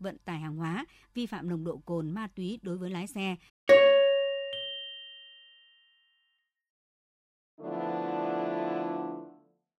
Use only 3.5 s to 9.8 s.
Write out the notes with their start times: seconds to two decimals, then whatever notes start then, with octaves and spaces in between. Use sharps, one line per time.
3.69 C#5 A#6 F7
4.53 G7
7.60 D3 F3 A3 B3 D4 E4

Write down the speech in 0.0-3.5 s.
vận tải hàng hóa, vi phạm nồng độ cồn ma túy đối với lái xe,